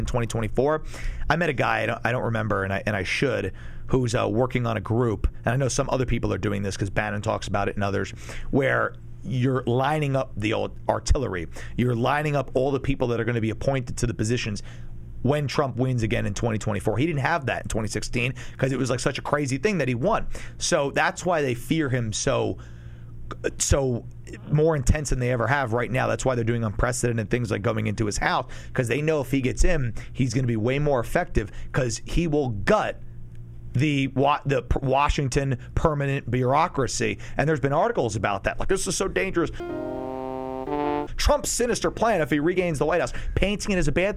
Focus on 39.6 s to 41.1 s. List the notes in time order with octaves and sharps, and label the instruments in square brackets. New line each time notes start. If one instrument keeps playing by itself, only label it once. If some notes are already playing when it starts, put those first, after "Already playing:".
Already playing: [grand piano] F4
[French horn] C3 [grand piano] D#4
[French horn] D3 [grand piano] G4
[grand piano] F4